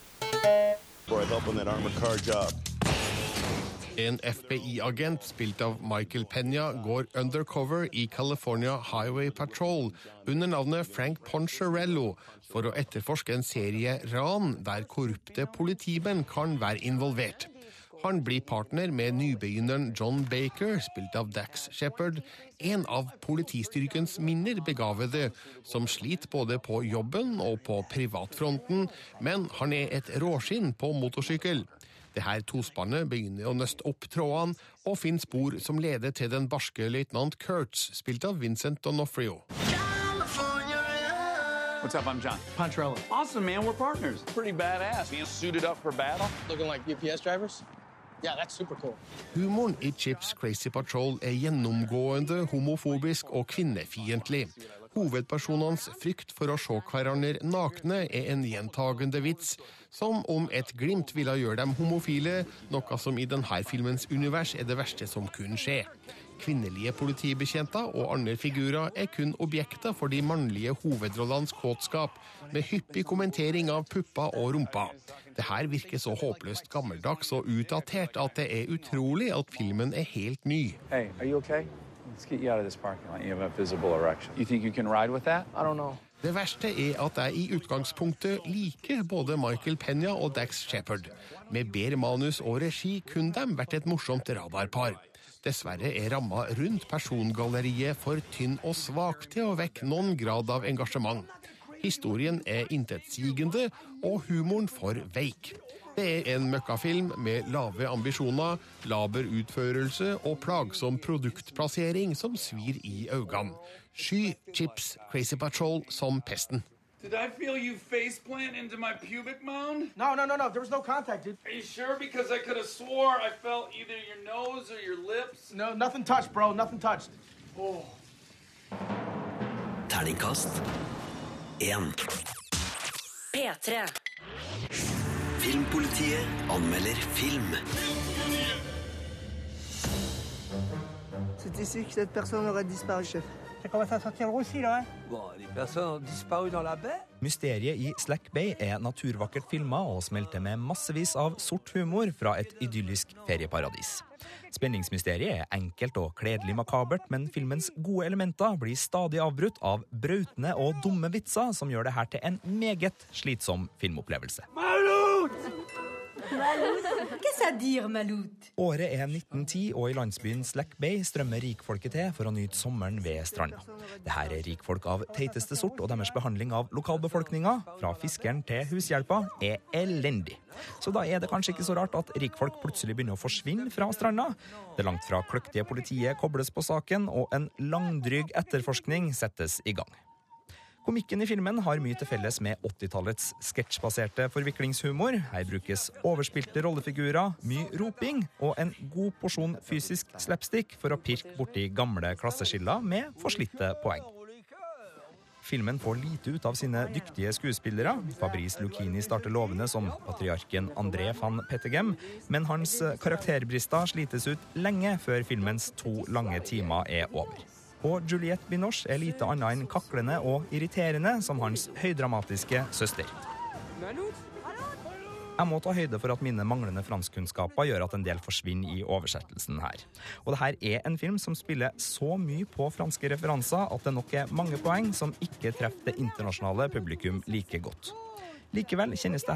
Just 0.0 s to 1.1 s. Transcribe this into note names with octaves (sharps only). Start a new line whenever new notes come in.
A3
A4
G#3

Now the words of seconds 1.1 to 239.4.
for help on that armored car job. En FBI-agent spilt av Michael Penya går undercover i California Highway Patrol under navnet Frank Poncherello for å etterforske en serie ran der korrupte politimenn kan være involvert. Han blir partner med nybegynneren John Baker, spilt av Dax Shepherd, en av politistyrkens minner begavede, som sliter både på jobben og på privatfronten, men han er et råskinn på motorsykkel. Det her tospannet begynner å nøste opp trådene og finne spor som leder til den barske løytnant Kurtz, spilt av Vincent D'Onofrio. What's up? I'm John. Pontrello. Awesome, man. We're partners. Pretty badass. Being suited up for battle. Looking like UPS drivers? Yeah, that's super cool. Humoren i Chips Crazy Patrol er gjennomgående homofobisk og kvinnefiendtlig. Hovedpersonenes frykt for å se hverandre nakne er en gjentagende vits, som om et glimt ville gjøre dem homofile, noe som i denne filmens univers er det verste som kunne skje. Kvinnelige politibetjenter og andre figurer er kun objekter for de mannlige hovedrollenes kåtskap, med hyppig kommentering av pupper og rumpa. Det her virker så håpløst gammeldags og utdatert at det er utrolig at filmen er helt ny. Hey? Let's get you out of this parking lot. You have a visible erection. You think you can ride with that? I don't know. Det verste er at jeg i utgangspunktet liker både Michael Penya og Dax Shepherd. Med bedre manus og regi kunne de vært et morsomt radarpar. Dessverre er ramma rundt persongalleriet for tynn og svak til å vekke noen grad av engasjement. Historien er intetsigende og humoren for veik. Det er en møkkafilm med lave ambisjoner, laber utførelse og plagsom produktplassering som svir i øynene. Sky, Chips, Crazy Patrol som pesten. Did I feel you faceplant into my pubic mound? No, no, no, no. There was no contact, dude. Are you sure? Because I could have swore I felt either your nose or your lips. No, nothing touched, bro. Nothing touched. Oh. Terningkast 1. P3. Filmpolitiet anmelder film. C'est ici que cette personne aurait disparu, chef. Ça commence à sentir roussi, là, hein Bon, les personnes ont disparu dans la baie Mysteriet i Slack Bay er naturvakkert filma og smelter med massevis av sort humor fra et idyllisk ferieparadis. Spenningsmysteriet er enkelt og kledelig makabert, men filmens gode elementer blir stadig avbrutt av brautende og dumme vitser som gjør det her til en meget slitsom filmopplevelse. Qu'est-ce à Malut? Året er 1910, og i landsbyen Slack Bay strømmer rikfolket til for å nyte sommeren ved stranda. Det her er rikfolk av teiteste sort, og deres behandling av lokalbefolkninga, fra fiskeren til hushjelpa, er elendig. Så da er det kanskje ikke så rart at rikfolk plutselig begynner å forsvinne fra stranda. Det langt fra kløktige politiet kobles på saken, og en langdryg etterforskning settes i gang. Komikken i filmen har mye til felles med 80-tallets sketsjbaserte forviklingshumor. Her brukes overspilte rollefigurer, mye roping og en god porsjon fysisk slapstick for å pirke borti gamle klasseskiller med forslitte poeng. Filmen får lite ut av sine dyktige skuespillere. Fabrice Lucchini starter lovende som patriarken André van Pettegem, men hans karakterbrister slites ut lenge før filmens to lange timer er over. Og Juliette Binoche er lite annet enn kaklende og irriterende som hans høydramatiske søster. Jeg må ta høyde for at mine manglende franskkunnskaper gjør at en del forsvinner i oversettelsen her. Og det her er en film som spiller så mye på franske referanser at det nok er mange poeng som ikke treffer det internasjonale publikum like godt. Likevel kjennes det